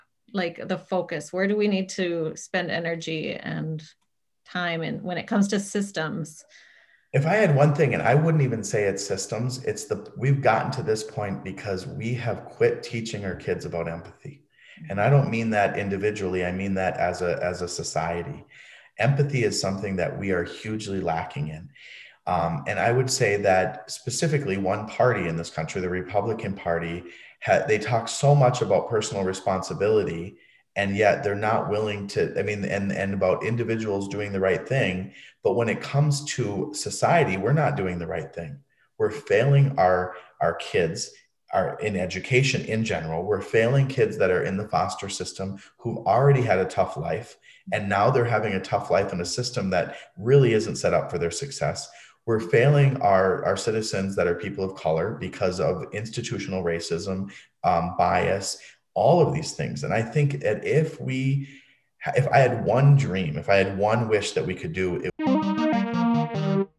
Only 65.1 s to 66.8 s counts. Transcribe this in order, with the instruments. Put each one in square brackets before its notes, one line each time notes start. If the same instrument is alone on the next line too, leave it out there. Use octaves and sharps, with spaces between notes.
[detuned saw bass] D#4
[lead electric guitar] G3 [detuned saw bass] C4
[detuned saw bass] D#4
[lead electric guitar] G3
A#3
[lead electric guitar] G3 [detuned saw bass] A#3
[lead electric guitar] F3
D#3
[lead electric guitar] D#3 [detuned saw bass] G3